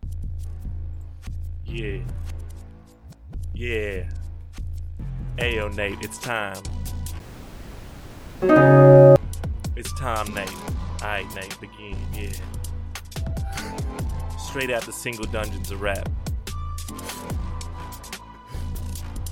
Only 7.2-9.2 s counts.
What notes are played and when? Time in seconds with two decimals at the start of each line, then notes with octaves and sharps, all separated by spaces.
8.42 F#3
8.49 D#4
8.56 C#3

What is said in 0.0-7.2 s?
Yeah. Yeah. Ayo, Nate, it's time.